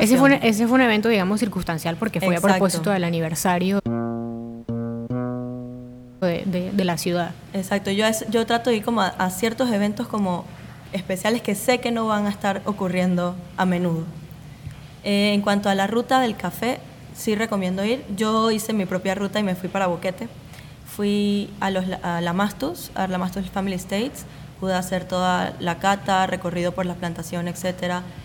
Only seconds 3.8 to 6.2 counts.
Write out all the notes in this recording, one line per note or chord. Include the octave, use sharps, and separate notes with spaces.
A#2
A#2
B2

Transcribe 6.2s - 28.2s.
de, de, la ciudad. Exacto, yo, yo trato de ir como a, ciertos eventos como especiales que sé que no van a estar ocurriendo a menudo. Eh, en cuanto a la ruta del café, sí recomiendo ir. Yo hice mi propia ruta y me fui para Boquete. Fui a, los, a Lamastus, a Lamastus Family Estates. Pude hacer toda la cata, recorrido por la plantación, etcétera